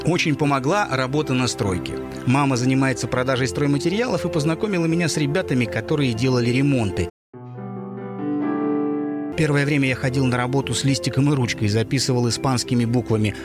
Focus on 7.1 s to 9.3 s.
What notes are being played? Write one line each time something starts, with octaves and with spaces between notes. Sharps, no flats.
B2
G3 B3
B2
G3 B3
D3
F#3 A3 E4 G4
D3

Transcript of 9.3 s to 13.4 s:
Первое время я ходил на работу с листиком и ручкой, записывал испанскими буквами